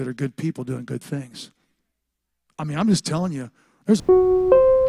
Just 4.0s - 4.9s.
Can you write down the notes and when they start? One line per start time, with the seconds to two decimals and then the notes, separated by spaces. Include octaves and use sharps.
4.09 F#4
4.52 C5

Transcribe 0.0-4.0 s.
that are good people doing good things. I mean, I'm just telling you, there's